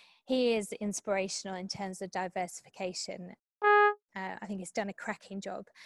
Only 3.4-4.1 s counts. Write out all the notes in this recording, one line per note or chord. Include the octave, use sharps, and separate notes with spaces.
G#4